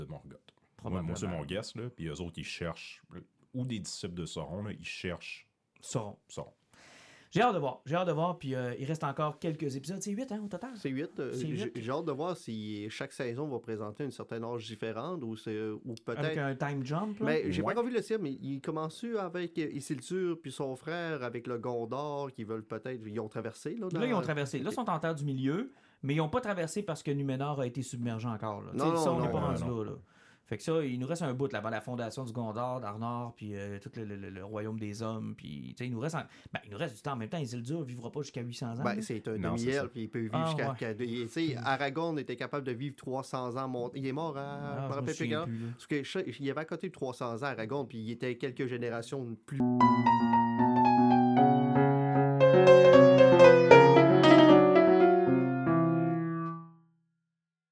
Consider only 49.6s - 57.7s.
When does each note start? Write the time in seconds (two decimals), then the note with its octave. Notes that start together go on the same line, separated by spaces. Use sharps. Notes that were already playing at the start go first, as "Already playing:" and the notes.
Already playing: B2
49.80 A#2 B5
50.06 A#5
50.20 A#2
50.33 A#5
50.58 B2 A5
50.76 A5
50.85 G#5
50.97 B2
51.11 G5
51.37 C#3 F#5
51.75 C#3
52.15 C#3
52.40 C5
52.54 F#3
52.67 C5
52.85 C5
52.93 C3 C#5
53.18 C5
53.32 F3
53.39 C5
53.44 B4
53.71 C#3 A#4
53.96 E4
54.10 F#3
54.23 D#4
54.30 E4
54.38 D#4
54.49 F#3 D4
54.75 E4
54.87 F#3
55.00 F4
55.27 C3
55.66 E3